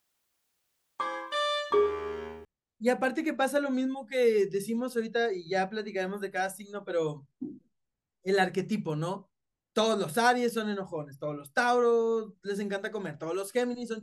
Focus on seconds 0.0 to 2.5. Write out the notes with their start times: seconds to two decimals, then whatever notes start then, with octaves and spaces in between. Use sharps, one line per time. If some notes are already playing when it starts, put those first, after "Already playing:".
1.00 E4 G#4 C5 D6
1.32 D5
1.72 D#2 G#4 D6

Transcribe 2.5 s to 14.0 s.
Y aparte que pasa lo mismo que decimos ahorita y ya platicaremos de cada signo, pero el arquetipo, ¿no? Todos los Aries son enojones, todos los Tauros les encanta comer, todos los Géminis son